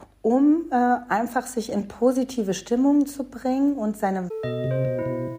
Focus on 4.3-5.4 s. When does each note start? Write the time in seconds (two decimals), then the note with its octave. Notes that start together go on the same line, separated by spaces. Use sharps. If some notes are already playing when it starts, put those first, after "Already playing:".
Already playing: A4
4.43 B2 D#5
4.64 C3
4.71 C5
4.85 B2
4.99 E4
5.06 B2